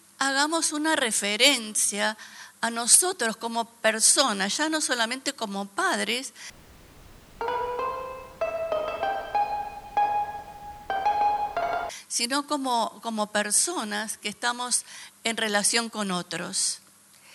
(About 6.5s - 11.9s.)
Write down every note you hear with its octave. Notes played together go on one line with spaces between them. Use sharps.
A#4
B4
C5
E5
D#5
E5
G5
G#5
G#5
G5
G#5
G#5
F5
F#5
F5